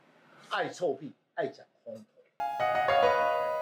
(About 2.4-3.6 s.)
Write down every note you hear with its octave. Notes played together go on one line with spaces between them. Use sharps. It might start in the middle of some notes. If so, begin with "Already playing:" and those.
Already playing: F5 G#5
D#5 F#5
D#5 F#5
C#5 F5
B4 D#5